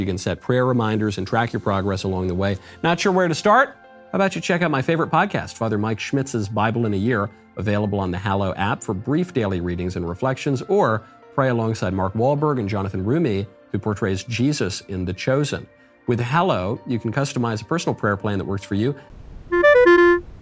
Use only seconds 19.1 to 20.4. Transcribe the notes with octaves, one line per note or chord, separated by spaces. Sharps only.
F4
D5
B4
F4
F4